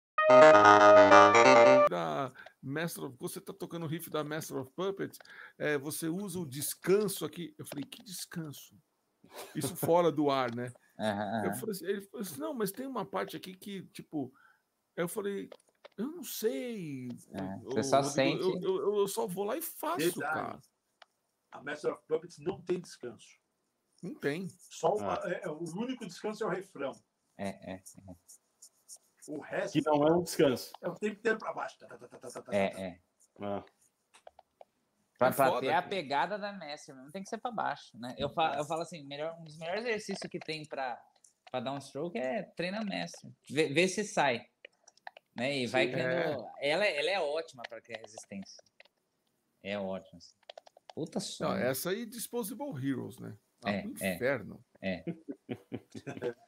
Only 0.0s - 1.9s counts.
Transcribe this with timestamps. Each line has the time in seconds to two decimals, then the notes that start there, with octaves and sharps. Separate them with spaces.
0.18 D#5
0.29 C3
0.41 D#3
0.53 G#2
0.64 G#2
0.80 G#2
0.95 G2
1.11 G#2 D5
1.34 A#2
1.44 C3
1.55 A#2
1.65 C3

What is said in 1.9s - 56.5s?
da Master of, você está tocando o riff da Master of Puppets, é, você usa o descanso aqui. Eu falei: que descanso? Isso fora do ar, né? Uhum, eu falei assim, ele falou assim, não, mas tem uma parte aqui que, tipo, eu falei, eu não sei. É, você eu, só sente. Eu, eu, eu, só vou lá e faço, Verdade. cara. A Master of Puppets não tem descanso. Não tem. Só uma, ah. é, o único descanso é o refrão. É, é, é. O resto. Que não é um descanso. É o tempo inteiro para baixo. Tá, tá, tá, é, é. Ah. Para ter a pegada da Messi, não tem que ser para baixo, né? Eu falo, eu falo assim, melhor, um dos melhores exercícios que tem para dar um stroke é treinar Messi. Vê, vê se sai. Né? E vai criando. É. Ela, ela é ótima para criar resistência. É ótima. Assim. Puta só. Não, essa aí Disposable Heroes, né? Tá é, inferno. É. é.